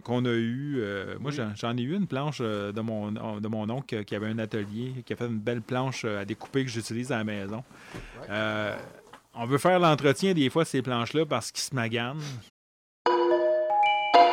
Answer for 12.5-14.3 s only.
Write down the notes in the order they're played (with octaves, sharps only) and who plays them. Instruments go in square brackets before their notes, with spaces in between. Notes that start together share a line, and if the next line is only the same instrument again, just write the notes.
[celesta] F4 [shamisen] B4
[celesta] D#5
G#5
D7 F#7
[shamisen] F4 B4 F5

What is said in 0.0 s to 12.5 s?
Qu'on a eu euh, moi, j'en- j'en ai eu une planche de mon, de mon oncle qui avait un atelier, qui a fait une belle planche à découper que j'utilise à la maison. Euh, on veut faire l'entretien des fois ces planches-là parce qu'ils se maganent.